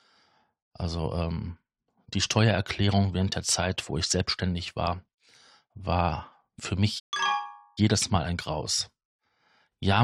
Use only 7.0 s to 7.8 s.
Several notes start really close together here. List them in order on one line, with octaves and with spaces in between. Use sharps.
D6 G#6 A#5 C#6 G#5